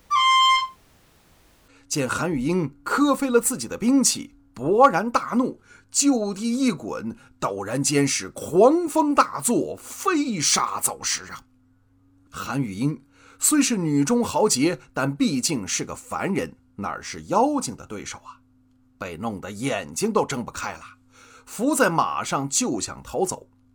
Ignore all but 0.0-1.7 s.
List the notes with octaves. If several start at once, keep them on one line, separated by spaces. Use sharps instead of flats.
D6
C6